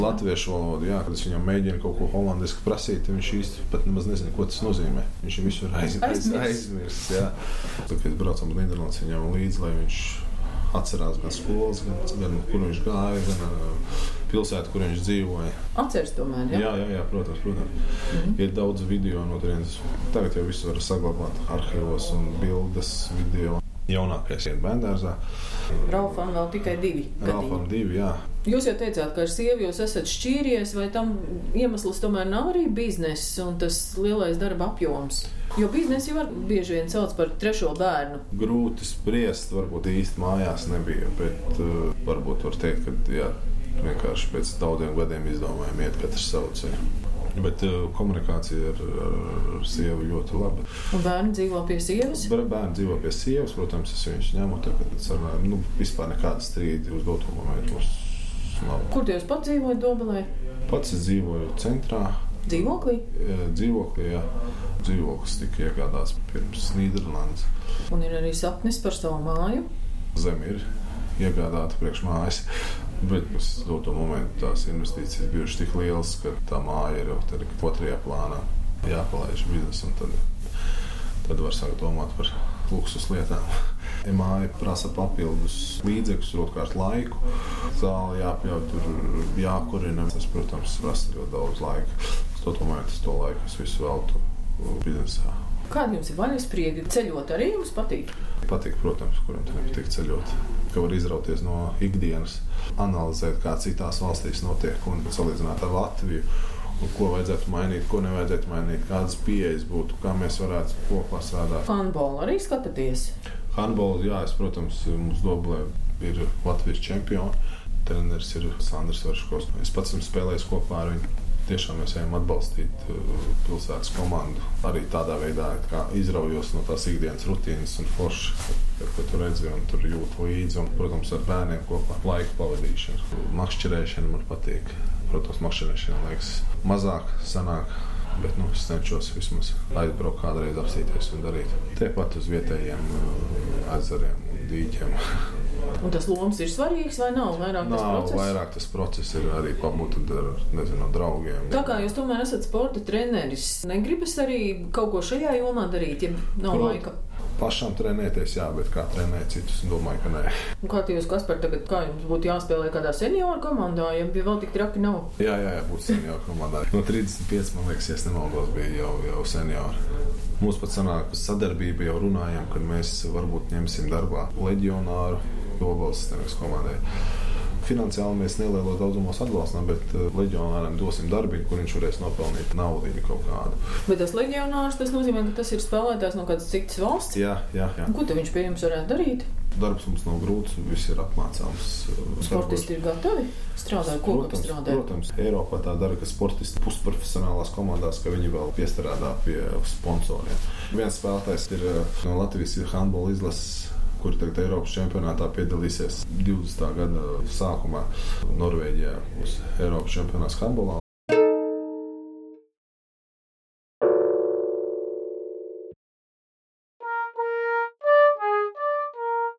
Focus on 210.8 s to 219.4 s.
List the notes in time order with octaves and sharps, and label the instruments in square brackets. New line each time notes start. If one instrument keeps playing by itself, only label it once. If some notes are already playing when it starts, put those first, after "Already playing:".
[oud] D#4 A4
[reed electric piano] F4 F#4 A4 B4 C#5 D5
[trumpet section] A#4
A#4
D5
G#4
D5
A#4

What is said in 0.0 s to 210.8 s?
Latviešu valodu, jā, kad es viņam mēģinu kaut ko holandiski prasīt, viņš īsti pat nemaz nezina, ko tas nozīmē. Viņš jau visur aiz, aiz, Aizmirsis. jā. Tad, kad braucam uz Nīderlandes, viņam līdzi, lai viņš atcerās gan skolas, gan, gan kur viņš gāja, gan uh, pilsētu, kur viņš dzīvoja. Atceries tomēr, jā? Jā, jā, jā protams, protams. Mm -hmm. Ir daudz video no turienes. Tagad jau visu var saglabāt arhīvos un bildes, video. Jaunākais ir bērngārzā. Ralfam vēl tikai divi. Gadiņi. divi, jā. Jūs jau teicāt, ka ar sievu jūs esat šķīries, vai tam iemesls tomēr nav arī bizness un tas lielais darba apjoms? Jo biznesu jau bieži vien sauc par trešo bērnu. Grūti spriest, varbūt īsti mājās nebija, bet uh, varbūt var teikt, ka jā, vienkārši pēc daudziem gadiem izdomājām iet katrs savu ceļu. Bet uh, komunikācija ar, ar, ar sievu ļoti laba. Un bērni dzīvo pie sievas. Bērni dzīvo pie sievas, protams, es viņus ņemu. Tagad sarunājam, nu, vispār nekāda strīda uz doto momentu nav. Kur jūs pats dzīvojat Dobelē? Pats dzīvoju centrā, Dzīvoklī? eh, dzīvoklī. Jā. Dzīvoklis tika iegādāts pirms Nīderlandes. Un ir arī sapnis par savu māju. Zeme ir iegādāta priekš mājas. Bet uz to momentu tās investīcijas bijušas tik lielas, ka tā māja ir jau otrajā plānā. Jāpalaiž biznesa, tad, tad var sākt domāt par luksus lietām. Ja māja prasa papildus līdzekļus, otrkārt laiku, zāle jāpļauj, tur jākurina. Tas, protams, prasa ļoti daudz laika. Uz to momentu es to laiku es visu veltu biznesā. Kāda jums ir vaļaspriega? Ceļot arī jums patīk? Patīk, protams, kuram te nepatīk ceļot. Ka var izrauties no ikdienas, analizēt, kā citās valstīs notiek un salīdzināt ar Latviju. Ko vajadzētu mainīt, ko nevajadzētu mainīt, kādas pieejas būtu, kā mēs varētu kopā strādāt. Handbolu arī skatāties. Handbols, jā, es, protams, mums Doblē ir Latvijas čempioni. Treneris ir Sandrs Verškovs. Es pats esmu spēlējis kopā ar viņu. Tiešām mēs ejam atbalstīt uh, pilsētas komandu. Arī tādā veidā, izraujos no tās ikdienas rutīnas un forši, kad, kad tu redzi un tur jūti līdzi. Un, protams, ar bērniem kopā laika pavadīšana. Makšķerēšana man patīk. Protams, makšķerēšana liekas mazāk, sanāk. Bet nu, es cenšos vismaz aizbraukt kādreiz, apstīties un darīt. Tepat uz vietējiem uh, ezeriem un dīķiem. Un tas lomas ir svarīgs vai nav? Vairāk tas Nav process. vairāk tas process ir arī pabūt ar nezinu, draugiem. Tā kā jūs tomēr esat sporta treneris, negribas arī kaut ko šajā jomā darīt, ja nav Prot- laika. Pašam trenēties, jā, bet kā trenēt citus, domāju, ka nē. Un kā jūs, Kaspar, tagad, kā jums būtu jāspēlē kādā senioru komandā, ja bija vēl tik traki nav? Jā, jā, jā būs senioru komandā. No 35, man liekas, ja es nemaldos, bija jau, jau seniori. Mums pat sanāk sadarbība, jau runājam, kad mēs varbūt ņemsim darbā leģionāru sistēmas komandai. Finansiāli mēs nelielos daudzumos atbalstām, bet eh, leģionāram dosim darbu, kur viņš varēs nopelnīt naudu kaut kādu. Bet tas leģionārs, tas nozīmē, ka tas ir spēlētājs no kādas citas valsts. Jā, jā, jā. Ko viņš pie jums varētu darīt? Darbs mums nav grūts, viss ir apmācāms. Sportisti ir gatavi strādāt, kopā Protams, strādāt. protams, Eiropā tā dara, ka sportisti pusprofesionālās komandās, ka viņi vēl piestrādā pie sponsoriem. Viens spēlētājs ir eh, no Latvijas handbola izlases. Kur tagad Eiropas čempionātā piedalīsies 20. gada sākumā Norvēģijā uz Eiropas čempionāta handbolā.